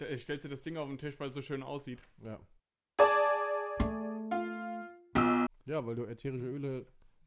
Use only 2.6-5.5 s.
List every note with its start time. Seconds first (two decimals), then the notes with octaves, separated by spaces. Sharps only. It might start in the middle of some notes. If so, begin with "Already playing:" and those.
2.99 G#4 D5 A5
3.80 A3
4.31 F4
5.15 B1 B3 F4 E6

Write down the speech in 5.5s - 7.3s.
Ja, weil du ätherische Öle,